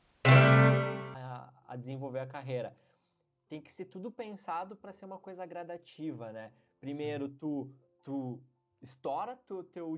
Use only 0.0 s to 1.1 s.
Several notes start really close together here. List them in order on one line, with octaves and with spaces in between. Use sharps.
C3 A3 E3 G3